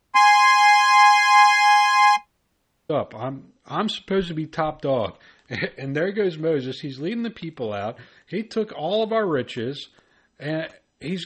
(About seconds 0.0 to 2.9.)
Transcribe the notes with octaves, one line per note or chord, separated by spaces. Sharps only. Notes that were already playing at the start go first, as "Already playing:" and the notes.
G#5 C6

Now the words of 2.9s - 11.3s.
up? I'm I'm supposed to be top dog. And there goes Moses. He's leading the people out. He took all of our riches and he's